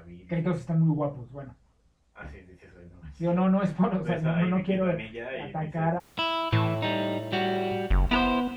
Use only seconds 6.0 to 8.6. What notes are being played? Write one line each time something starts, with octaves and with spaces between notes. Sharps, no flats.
E4
A2 E3
G3 D#4
G3 F#4
F#1
B3 E4 A#4 C5